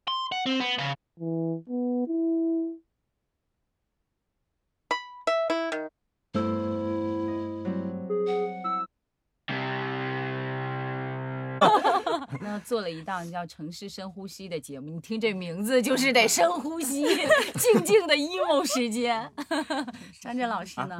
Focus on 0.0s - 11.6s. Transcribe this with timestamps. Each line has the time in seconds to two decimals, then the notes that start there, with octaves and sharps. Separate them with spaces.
0.08 C6
0.32 F#5
0.46 C4
0.60 B3
0.78 C#3
1.20 E3
1.69 B3
2.08 E4
4.91 B5
5.27 E5
5.50 E4
5.72 D#3
6.34 E2 G2 A3 E4 C5 E6
7.28 D#5
7.65 F#3 G3 C4
8.09 G#4
8.27 F#5
8.64 E4 E6
9.49 C3 G3